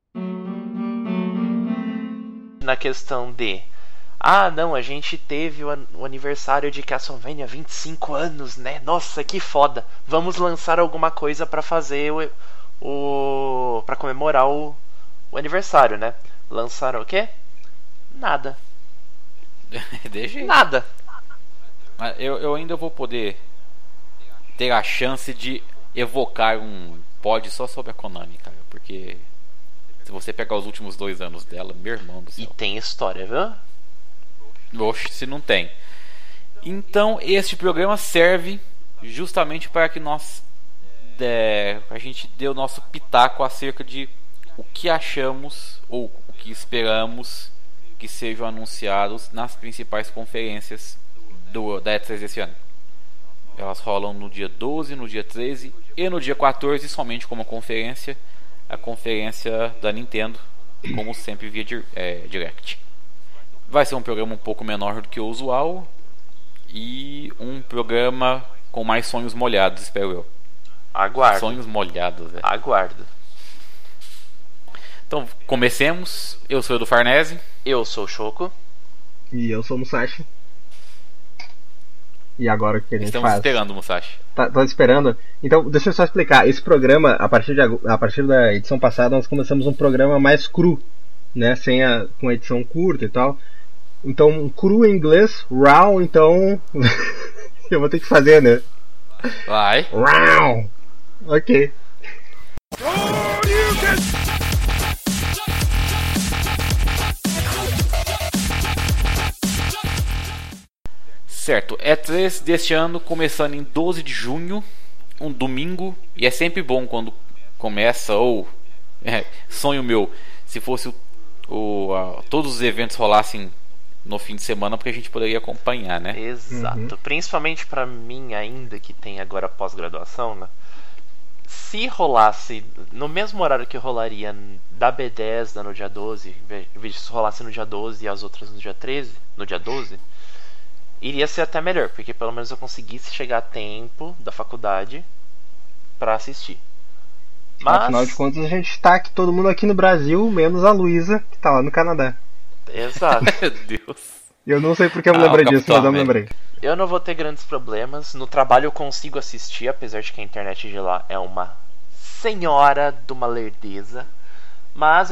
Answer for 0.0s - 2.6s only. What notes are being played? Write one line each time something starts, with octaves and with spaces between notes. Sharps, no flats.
F#3 A3
G3 A#3
G3 A#3
F#3 A3
G3 A#3
A3 C4